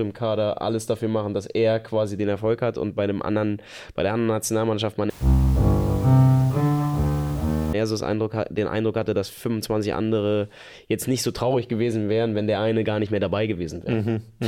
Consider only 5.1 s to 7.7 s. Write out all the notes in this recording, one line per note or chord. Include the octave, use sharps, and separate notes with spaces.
C2
G1
C3
D3
D2
D#2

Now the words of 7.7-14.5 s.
eher so Eindruck, den Eindruck hatte, dass 25 andere jetzt nicht so traurig gewesen wären, wenn der eine gar nicht mehr dabei gewesen wäre. Mhm,